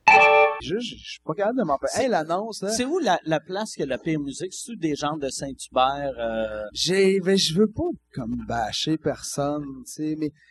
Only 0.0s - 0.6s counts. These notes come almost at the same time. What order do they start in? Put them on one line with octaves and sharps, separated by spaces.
A5 G5 A4 D5 C#6